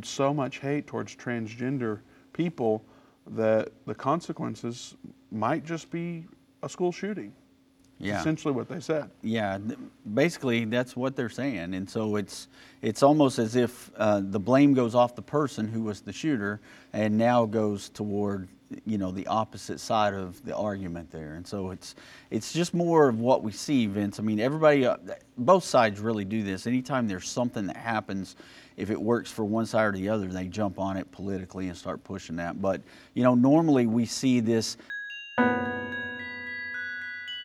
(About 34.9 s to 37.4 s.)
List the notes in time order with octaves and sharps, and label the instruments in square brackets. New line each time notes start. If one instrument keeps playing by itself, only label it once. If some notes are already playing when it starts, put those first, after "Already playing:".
Already playing: [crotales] G#6
F7
[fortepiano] B3 [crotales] G#6
[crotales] G#6
G#6
B6
B6
F#6
B6
F#7